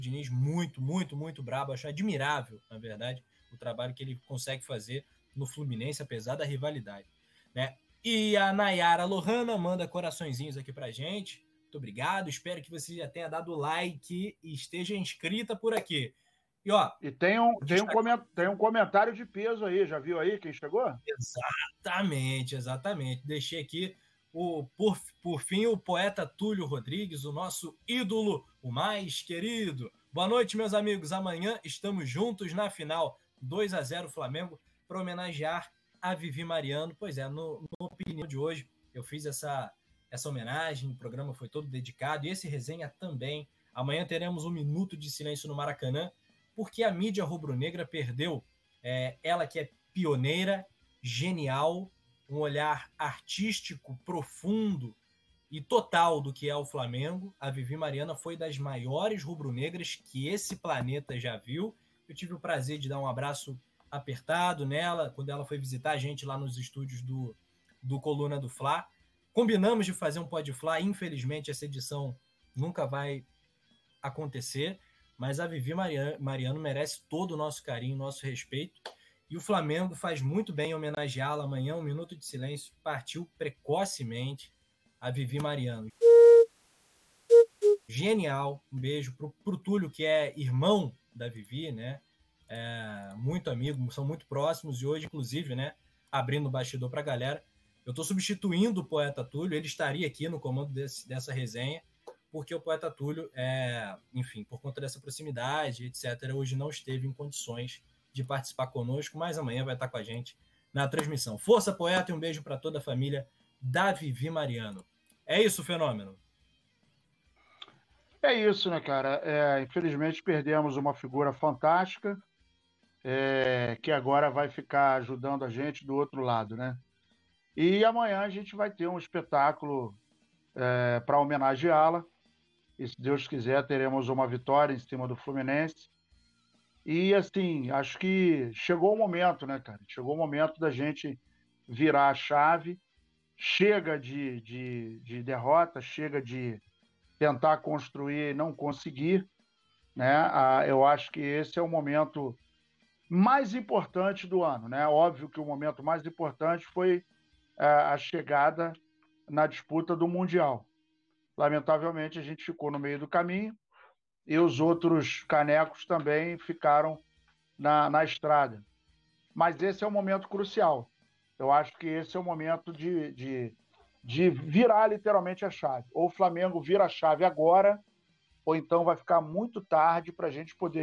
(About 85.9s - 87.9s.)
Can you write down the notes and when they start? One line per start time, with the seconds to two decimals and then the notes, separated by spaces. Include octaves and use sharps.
86.02 A#4
87.31 A#4
87.63 G#4